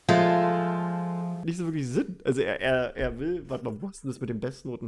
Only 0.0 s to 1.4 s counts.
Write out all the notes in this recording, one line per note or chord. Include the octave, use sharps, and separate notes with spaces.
F3 G#3 A3 F4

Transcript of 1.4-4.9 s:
nicht so wirklich Sinn. Also er, er, er will, warte mal, wo ist denn das mit den Bestnoten